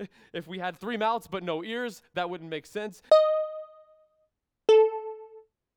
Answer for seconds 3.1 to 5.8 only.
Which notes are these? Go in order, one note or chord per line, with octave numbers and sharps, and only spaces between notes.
D#5
A4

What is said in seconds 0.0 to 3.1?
if we had three mouths but no ears, that wouldn't make sense.